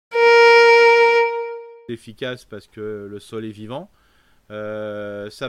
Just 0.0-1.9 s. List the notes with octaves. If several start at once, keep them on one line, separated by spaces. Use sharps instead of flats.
A#4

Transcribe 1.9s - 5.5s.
efficace parce que le sol est vivant. Euh, ça